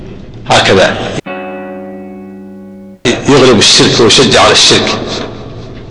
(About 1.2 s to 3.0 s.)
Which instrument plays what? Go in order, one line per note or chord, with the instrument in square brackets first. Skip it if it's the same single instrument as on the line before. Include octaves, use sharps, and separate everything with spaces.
[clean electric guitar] G2 C#4 F#4